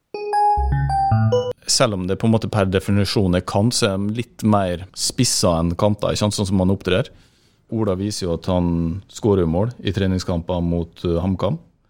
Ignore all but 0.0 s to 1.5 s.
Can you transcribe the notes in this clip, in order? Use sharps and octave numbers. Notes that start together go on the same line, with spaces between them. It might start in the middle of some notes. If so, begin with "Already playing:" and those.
G#4
G#5
C2
C#3
G5
A2
B4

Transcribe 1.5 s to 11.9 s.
selv om det på en måte per definisjon er kant, så er de litt mer spissa enn kanter, ikke sant, sånn som han opptrer. Ola viser jo at han skårer mål i treningskamper mot uh, HamKam.